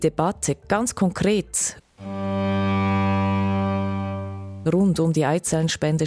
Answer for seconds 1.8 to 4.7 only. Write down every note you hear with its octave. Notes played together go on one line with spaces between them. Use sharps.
G2 G3